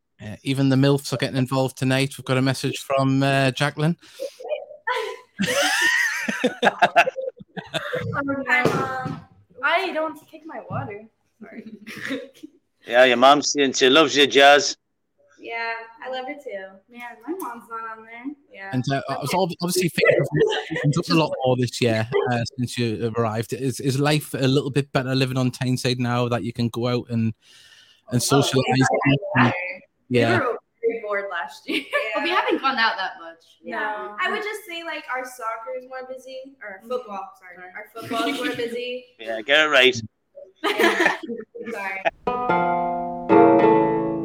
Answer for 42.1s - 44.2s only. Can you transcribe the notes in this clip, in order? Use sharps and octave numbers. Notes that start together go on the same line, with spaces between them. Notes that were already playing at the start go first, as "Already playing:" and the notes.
B3
F3 F5
A2 C#3 A3 A#3
E3 A3